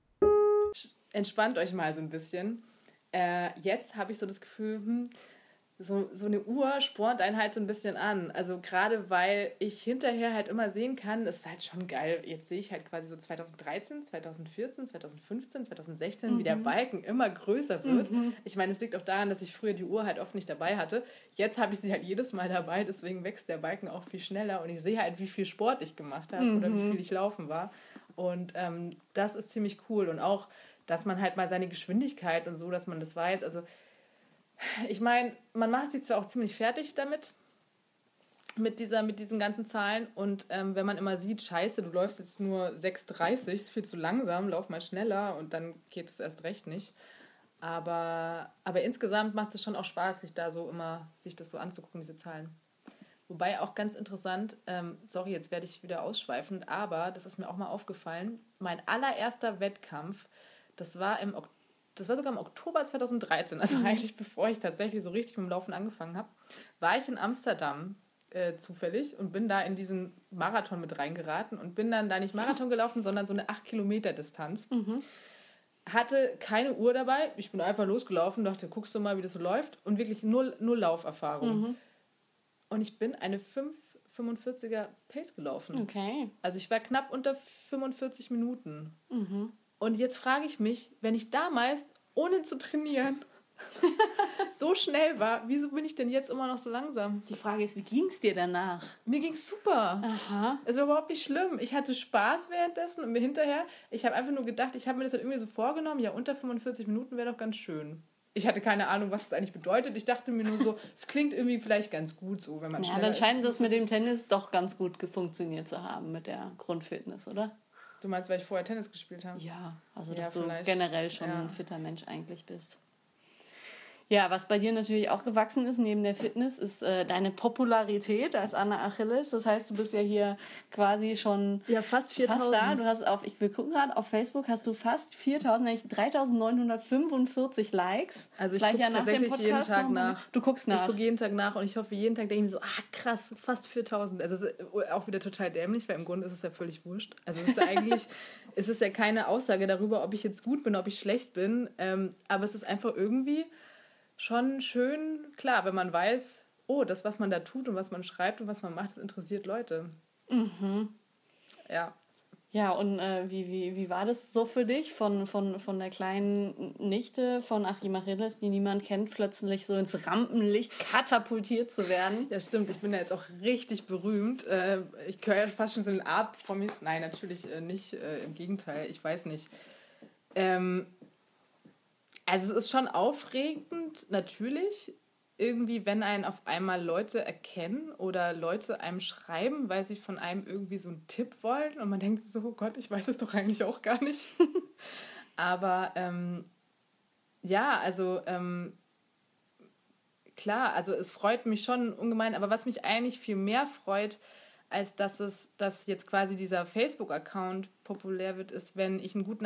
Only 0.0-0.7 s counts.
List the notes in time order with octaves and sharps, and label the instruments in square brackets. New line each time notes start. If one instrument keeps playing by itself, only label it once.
[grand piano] G#4